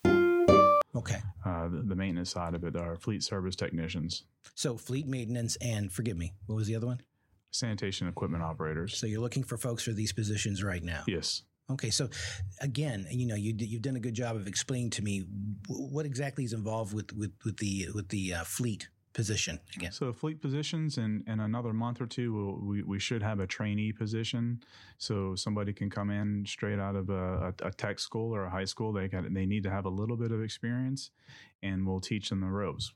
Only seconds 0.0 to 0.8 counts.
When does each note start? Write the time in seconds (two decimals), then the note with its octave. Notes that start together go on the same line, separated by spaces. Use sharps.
0.05 F4
0.48 D5